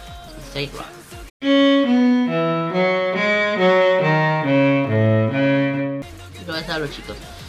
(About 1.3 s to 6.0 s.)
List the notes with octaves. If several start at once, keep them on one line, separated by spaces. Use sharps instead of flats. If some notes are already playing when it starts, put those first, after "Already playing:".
C#4
B3
E3
F#3
G#3
F#3
D#3
C#3
A2
C#3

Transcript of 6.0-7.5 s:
Lo a los chicos.